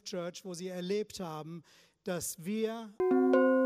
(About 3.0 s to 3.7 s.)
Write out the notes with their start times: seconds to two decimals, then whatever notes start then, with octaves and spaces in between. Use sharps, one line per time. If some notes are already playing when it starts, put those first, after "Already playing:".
Already playing: F#4
3.11 C4
3.33 C4 C5